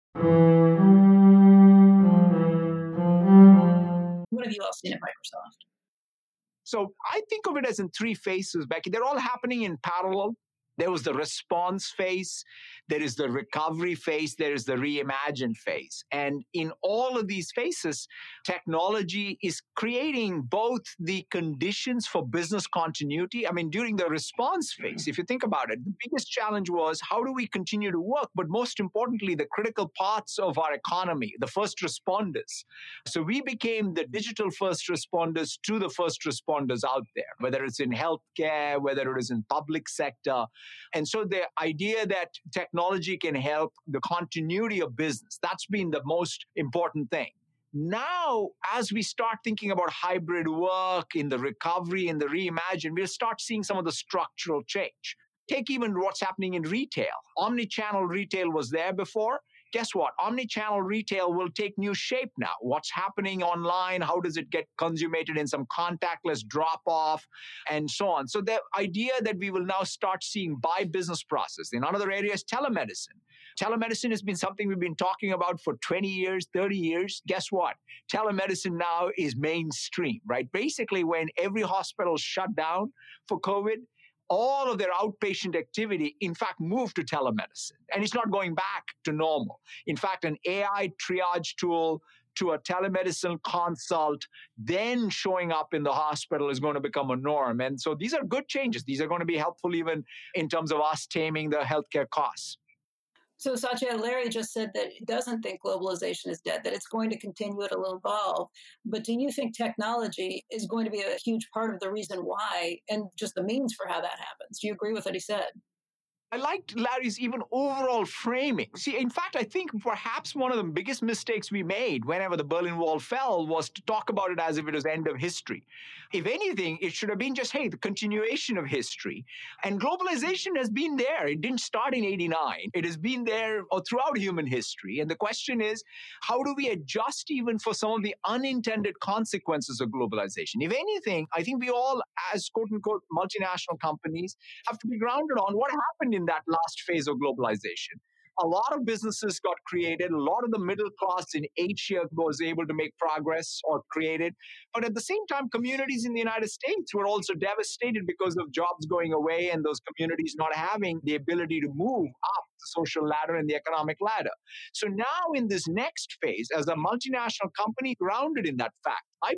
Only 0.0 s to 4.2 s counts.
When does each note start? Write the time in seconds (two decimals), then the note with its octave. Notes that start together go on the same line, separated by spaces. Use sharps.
0.17 E3
0.77 G3
2.01 F3
2.32 E3
2.94 F3
3.24 G3
3.55 F3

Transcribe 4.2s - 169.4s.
What have you all seen at Microsoft? So I think of it as in three phases, Becky. They're all happening in parallel. There was the response phase, there is the recovery phase, there is the reimagine phase. And in all of these phases, technology is creating both the conditions for business continuity. I mean, during the response phase, if you think about it, the biggest challenge was how do we continue to work? But most importantly, the critical parts of our economy, the first responders. So we became the digital first responders to the first responders out there, whether it's in healthcare, whether it is in public sector. And so the idea that technology can help the continuity of business, that's been the most important thing. Now, as we start thinking about hybrid work in the recovery and the reimagine, we'll start seeing some of the structural change. Take even what's happening in retail. Omni-channel retail was there before guess what? Omni-channel retail will take new shape now. What's happening online? How does it get consummated in some contactless drop off and so on? So the idea that we will now start seeing by business process. In another area is telemedicine. Telemedicine has been something we've been talking about for 20 years, 30 years. Guess what? Telemedicine now is mainstream, right? Basically, when every hospital shut down for COVID, all of their outpatient activity, in fact, moved to telemedicine. And it's not going back to normal. In fact, an AI triage tool to a telemedicine consult, then showing up in the hospital is going to become a norm. And so these are good changes. These are going to be helpful even in terms of us taming the healthcare costs. So, Satya, Larry just said that he doesn't think globalization is dead, that it's going to continue, it'll evolve. But do you think technology is going to be a huge part of the reason why and just the means for how that happens? Do you agree with what he said? I liked Larry's even overall framing. See, in fact, I think perhaps one of the biggest mistakes we made whenever the Berlin Wall fell was to talk about it as if it was end of history. If anything, it should have been just, hey, the continuation of history. And globalization has been there. It didn't start in 89. It has been there uh, throughout human history. And the question is, how do we adjust even for some of the unintended consequences of globalization? If anything, I think we all, as quote unquote multinational companies, have to be grounded on what happened in that last phase of globalization. A lot of businesses got created. A lot of the middle class in Asia was able to make progress or created. But at the same time, communities in the United States were also devastated because of jobs going away and those communities not having the ability to move up the social ladder and the economic ladder. So now, in this next phase, as a multinational company grounded in that fact, I